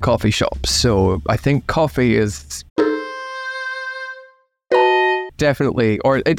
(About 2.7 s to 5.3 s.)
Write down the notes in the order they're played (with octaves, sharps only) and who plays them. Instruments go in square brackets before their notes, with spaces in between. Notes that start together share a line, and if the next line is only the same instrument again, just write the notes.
[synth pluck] D#4 G#4 A4 [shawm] C5
[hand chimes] F#4 A5 [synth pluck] B4 A#5 [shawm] D#5